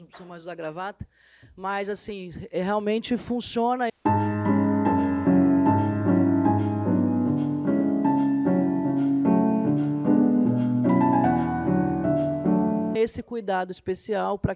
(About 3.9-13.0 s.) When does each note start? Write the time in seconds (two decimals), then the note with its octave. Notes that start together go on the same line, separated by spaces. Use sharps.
4.05 G#2 A5
4.45 G#3 C#4 B5
4.85 F#2 A5
5.25 C#3 F#3 C#4 E4
5.66 G#2 A5
6.05 F#3 C#4 E4
6.45 G#2 G#5
6.85 F#3 B3 D4
7.25 D3
7.65 G#3 C#4 E4
8.04 C#3 A5
8.45 F#3 C#4 E4
8.85 C#3
9.25 F#3 A3
9.65 D3
10.05 G#3 B3 D4
10.45 B2
10.84 F#3 C#4 E4 B5
11.01 A5
11.13 G#5
11.24 E2 F#5
11.64 D3 F#3
12.04 D3 E5
12.44 F#3 A3 D4